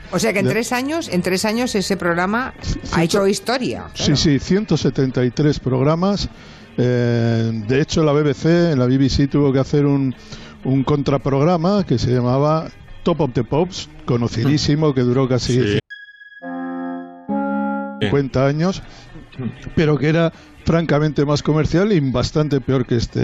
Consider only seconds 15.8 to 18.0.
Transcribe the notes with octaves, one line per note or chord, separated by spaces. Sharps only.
G#6
F3 C4
G#3 C#4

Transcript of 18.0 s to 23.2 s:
50 años, pero que era francamente más comercial y bastante peor que este.